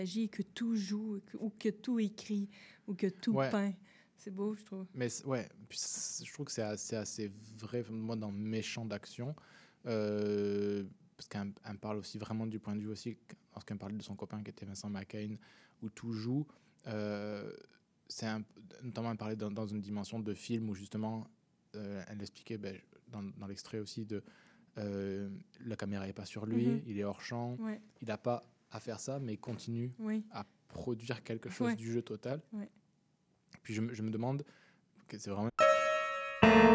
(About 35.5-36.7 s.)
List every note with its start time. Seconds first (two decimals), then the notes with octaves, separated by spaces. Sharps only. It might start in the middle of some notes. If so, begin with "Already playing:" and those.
35.59 C#5 D#5 E6
36.43 A#1 A3 A#3